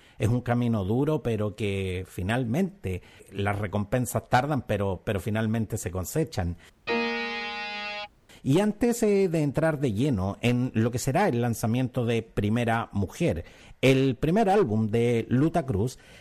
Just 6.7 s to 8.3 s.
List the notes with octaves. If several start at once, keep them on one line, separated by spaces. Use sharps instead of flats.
A#3 D#5 G#5